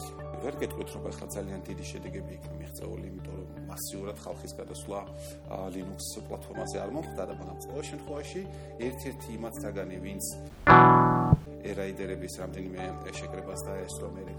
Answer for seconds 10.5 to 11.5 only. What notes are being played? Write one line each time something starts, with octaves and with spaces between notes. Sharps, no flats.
B2 E3 F#3 D4